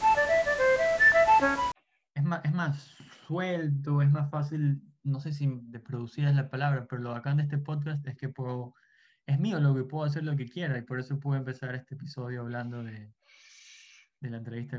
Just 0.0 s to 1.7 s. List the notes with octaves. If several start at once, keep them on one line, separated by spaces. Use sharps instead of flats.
A5
D5
E5
D5
C5
E5
A6
E5
A5
C#4
B5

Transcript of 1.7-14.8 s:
es más, es más suelto, es más fácil, no sé si de producir es la palabra, pero lo bacán de este podcast es que puedo, es mío lo que puedo hacer lo que quiera y por eso puedo empezar este episodio hablando de, de la entrevista